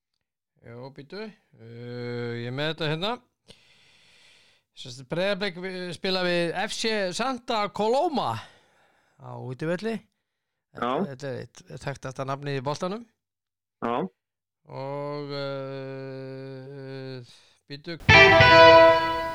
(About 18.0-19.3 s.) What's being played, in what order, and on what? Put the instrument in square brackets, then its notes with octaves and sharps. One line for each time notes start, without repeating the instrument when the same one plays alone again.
[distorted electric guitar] A4
[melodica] E4 [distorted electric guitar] G4
[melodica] E4
[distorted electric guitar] B4
[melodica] E4